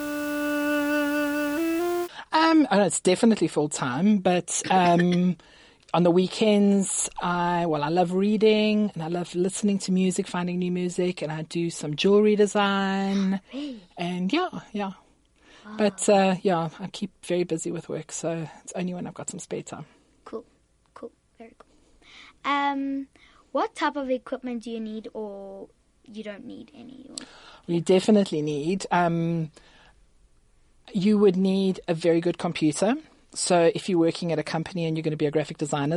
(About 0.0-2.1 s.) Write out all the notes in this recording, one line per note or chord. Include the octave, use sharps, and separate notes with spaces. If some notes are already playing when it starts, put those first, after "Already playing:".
Already playing: D4
E4
F4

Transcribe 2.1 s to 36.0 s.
Um, I it's definitely full time, but um, on the weekends, I well, I love reading and I love listening to music, finding new music, and I do some jewelry design, and yeah, yeah. But uh, yeah, I keep very busy with work, so it's only when I've got some spare time. Cool, cool, very cool. Um, what type of equipment do you need, or you don't need any? Or, We definitely need. Um, you would need a very good computer. So if you're working at a company and you're going to be a graphic designer,